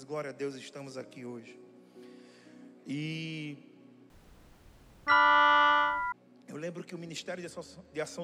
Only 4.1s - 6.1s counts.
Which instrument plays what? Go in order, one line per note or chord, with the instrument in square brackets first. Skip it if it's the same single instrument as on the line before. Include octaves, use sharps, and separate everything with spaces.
[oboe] D4 [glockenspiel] B5 F6 B6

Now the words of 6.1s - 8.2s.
eu lembro que o Ministério de Ação